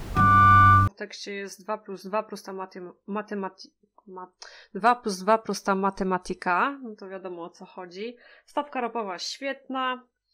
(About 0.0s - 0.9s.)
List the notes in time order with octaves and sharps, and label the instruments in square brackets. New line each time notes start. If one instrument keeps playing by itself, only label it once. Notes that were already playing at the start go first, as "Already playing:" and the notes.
[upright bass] G2 C#4 [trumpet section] F#5 D6